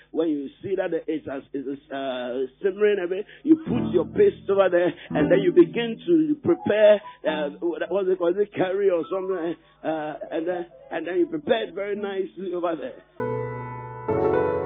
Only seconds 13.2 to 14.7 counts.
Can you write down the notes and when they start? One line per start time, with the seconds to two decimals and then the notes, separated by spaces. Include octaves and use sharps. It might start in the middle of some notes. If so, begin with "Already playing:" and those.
Already playing: C#2 B2 A4 B4
14.08 F#2 C#3 E3 A4
14.17 F#4
14.24 A4
14.33 B4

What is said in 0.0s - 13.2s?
When you see that it's, it's uh, simmering a bit, you put your paste over there, and then you begin to prepare, uh, what's it called, it curry or something, uh, and then, and then you prepare it very nicely over there.